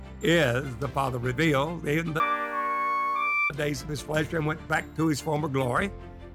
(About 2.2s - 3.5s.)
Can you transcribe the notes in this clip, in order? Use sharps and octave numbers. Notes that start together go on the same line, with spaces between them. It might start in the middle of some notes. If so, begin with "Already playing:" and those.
Already playing: A#3 D4 G4 D6
C#6
D6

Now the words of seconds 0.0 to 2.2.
is the Father revealed in the